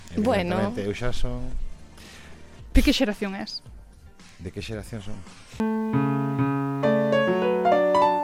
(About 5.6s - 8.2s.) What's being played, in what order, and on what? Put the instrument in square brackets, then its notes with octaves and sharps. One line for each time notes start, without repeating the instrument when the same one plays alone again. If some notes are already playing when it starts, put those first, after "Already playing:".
Already playing: [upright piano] A3
C#3
C#3
A3 D5
C#5
F#3
B4
F5
D4 D5
B5
A5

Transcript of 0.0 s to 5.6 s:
Bueno. Eu xa son... De que xeración és? De que xeración son?